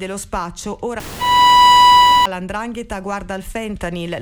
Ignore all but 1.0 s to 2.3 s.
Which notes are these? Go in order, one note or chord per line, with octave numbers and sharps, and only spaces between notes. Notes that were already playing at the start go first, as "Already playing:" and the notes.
B5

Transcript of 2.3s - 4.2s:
l'andrangheta guarda al fentanyl,